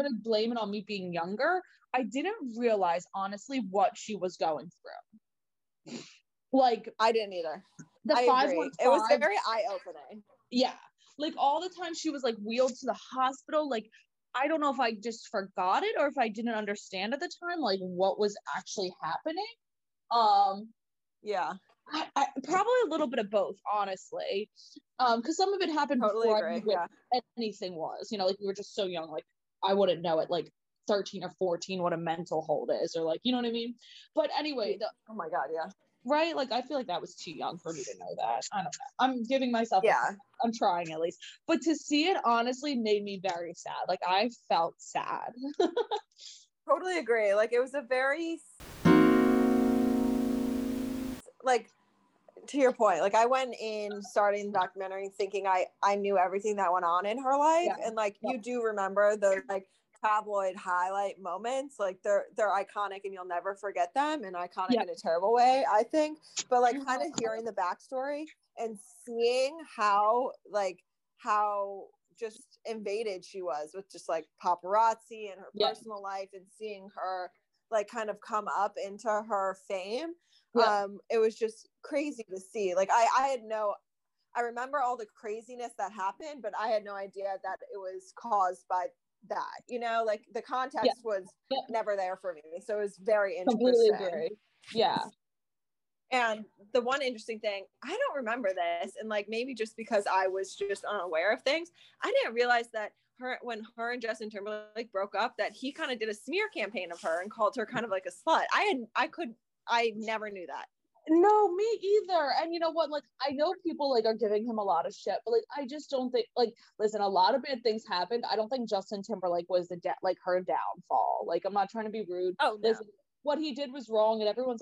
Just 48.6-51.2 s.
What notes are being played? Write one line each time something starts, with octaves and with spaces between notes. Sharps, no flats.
A#3 C4 D#4 F#4 A#4